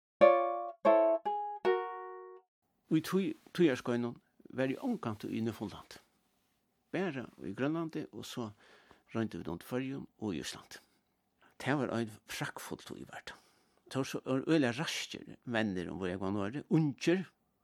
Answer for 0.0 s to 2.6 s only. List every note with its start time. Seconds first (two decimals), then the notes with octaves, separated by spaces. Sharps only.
0.21 F4 C#5 D5
0.85 E4 A4 C5 C#5
1.25 G#4
1.65 F#4 A#4